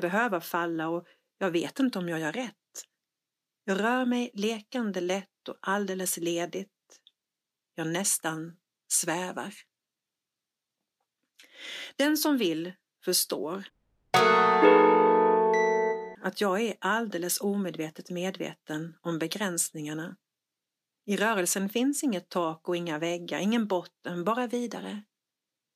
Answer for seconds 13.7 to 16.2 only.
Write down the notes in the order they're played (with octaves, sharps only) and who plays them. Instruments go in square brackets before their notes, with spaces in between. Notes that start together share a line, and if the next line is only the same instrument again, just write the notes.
[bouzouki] F#3 A3 A#3 [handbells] F#5 D#6
[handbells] D#4 G#4 B4
B6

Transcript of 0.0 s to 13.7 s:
behöva falla och jag vet inte om jag gör rätt. Jag rör mig lekande lätt och alldeles ledigt. Jag nästan svävar. Den som vill förstår